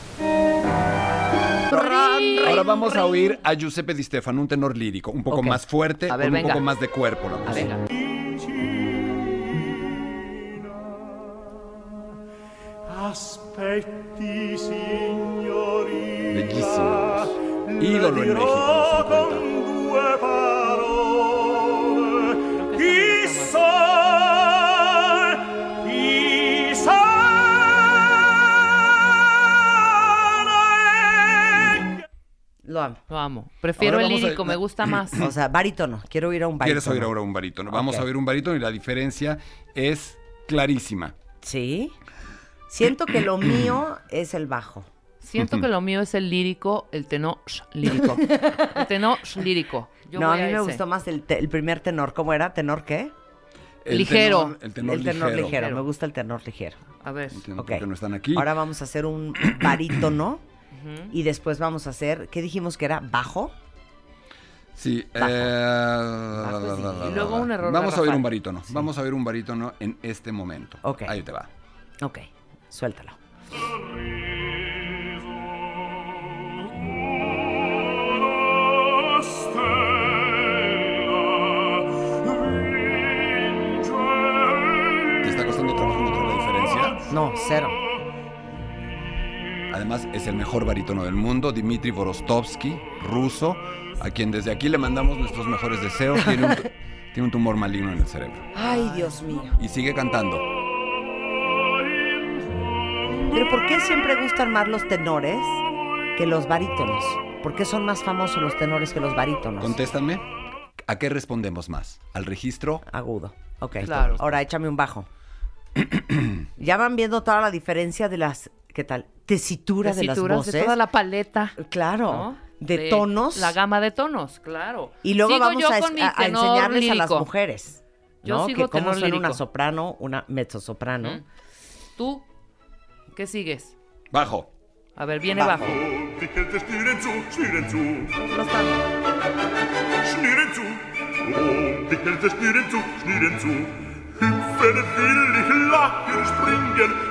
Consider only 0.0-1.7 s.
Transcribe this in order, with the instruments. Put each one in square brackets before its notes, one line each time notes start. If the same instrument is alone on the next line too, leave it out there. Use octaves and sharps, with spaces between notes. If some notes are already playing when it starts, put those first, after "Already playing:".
[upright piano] G3 [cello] D#4
[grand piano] C2 G2 [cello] E3
[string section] E3 [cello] G5
[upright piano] G3 D#4 F4 [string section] G#5 C#6 G6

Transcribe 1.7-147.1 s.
vamos a oír a Giuseppe Di Stefano, un tenor lírico, un poco Ok. más fuerte, ver, con un poco más de cuerpo. La A. Aspetti, signorina. Bellísimos. le Ídolo en México, amo. Lo amo. Prefiero el a- lírico, me gusta más. O sea, barítono. Quiero oír a un barítono. ¿Quieres oír ahora un barítono? Vamos a oír un barítono y la diferencia es clarísima. Sí. Siento que lo mío es el bajo. Siento que lo mío es el lírico, el tenor lírico. El tenor lírico. Yo no, a mí me gustó más el, te- el primer tenor. ¿Cómo era? ¿Tenor qué? El Ligero. tenor- el tenor, el tenor ligero. ligero. Me gusta el tenor ligero. A ver. Entiendo Ok. por qué no están aquí. Ahora vamos a hacer un barítono. Y después vamos a hacer, ¿qué dijimos que era? ¿Bajo? Sí. Bajo. eh, Y luego un error Vamos a oír un barítono. Vamos a oír un barítono en este momento. Ahí te va. Ok, suéltalo. ¿Te está costando trabajo encontrar la diferencia? No, cero. Además, es el mejor barítono del mundo, Dmitry Vorostovsky, ruso, a quien desde aquí le mandamos nuestros mejores deseos. Tiene un, tiene un tumor maligno en el cerebro. Ay, Dios mío. Y sigue cantando. Pero ¿por qué siempre gustan más los tenores que los barítonos? ¿Por qué son más famosos los tenores que los barítonos? Contéstame. ¿A qué respondemos más? ¿Al registro? Agudo. Ok. Claro. Ahora échame un bajo. ya van viendo toda la diferencia de las, ¿qué tal? Tesitura de las Tesituras voces. de toda la paleta. Claro. ¿no? De, tonos. La gama de tonos, claro. Y luego Sigo vamos a, enseñarles a las mujeres. Yo ¿no? sigo que cómo suena una soprano, una mezzosoprano. Mm. ¿Tú qué sigues? Bajo. A ver, viene Bajo. bajo. hüpfen will ich lachen springen